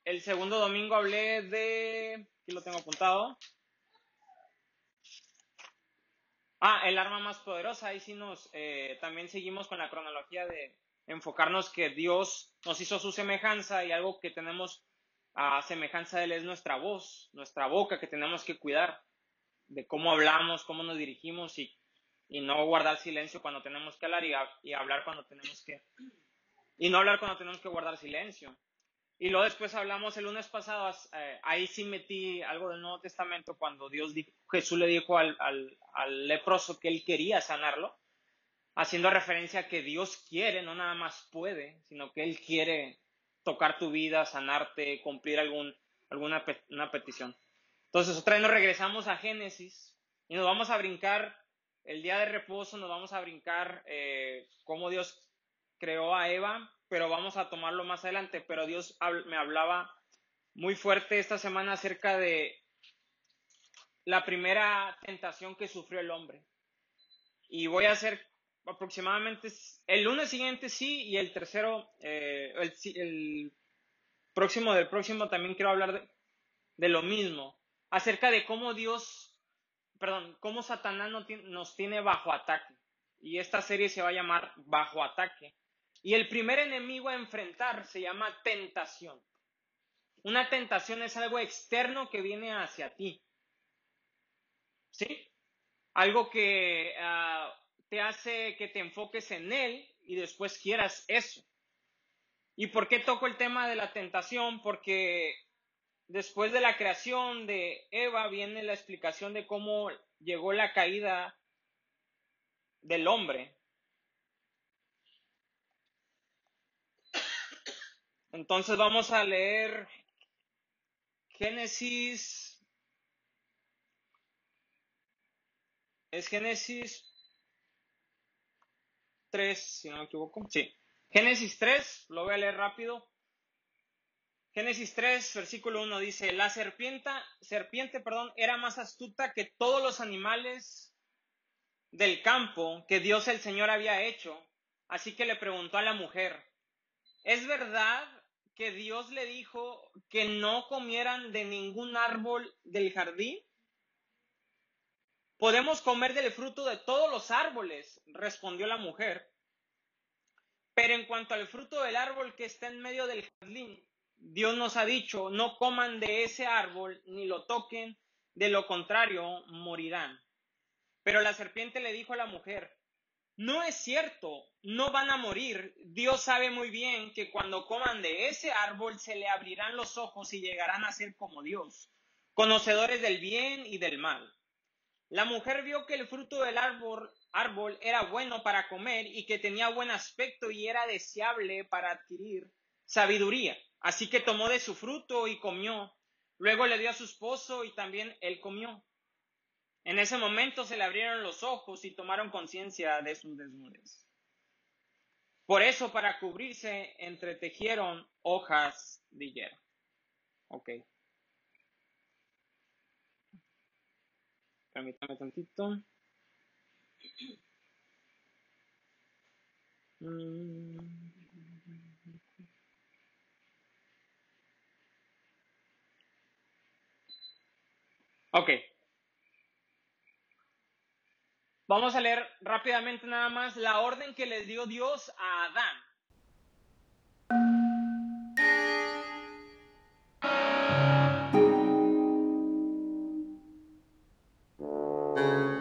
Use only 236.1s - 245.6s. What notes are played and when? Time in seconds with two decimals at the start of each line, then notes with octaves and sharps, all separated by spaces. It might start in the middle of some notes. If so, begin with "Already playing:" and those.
237.30 A#3
238.37 D4 G#4 A#6
240.24 C#4 D#4
240.69 G2 C#3
241.33 G3 C4 D#4 F#4 G#4 G5
244.60 D2
245.16 C#3